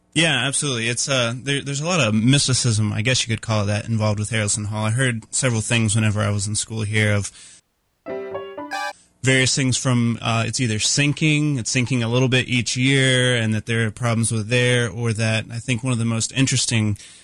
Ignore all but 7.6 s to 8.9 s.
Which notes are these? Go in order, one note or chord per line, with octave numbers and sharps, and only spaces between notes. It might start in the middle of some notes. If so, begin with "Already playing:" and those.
G3 C4 E5
G3 C#5
D4 B5
D5 G5 G#5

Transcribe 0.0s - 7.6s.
Yeah, absolutely. It's uh, there, there's a lot of mysticism, I guess you could call it that, involved with Harrelson Hall. I heard several things whenever I was in school here of